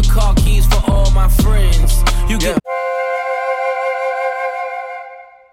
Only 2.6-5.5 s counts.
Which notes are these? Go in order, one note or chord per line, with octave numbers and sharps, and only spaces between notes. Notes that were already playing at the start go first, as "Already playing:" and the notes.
C5 F5 G5 F#6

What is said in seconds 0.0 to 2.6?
of car keys for all my friends. You get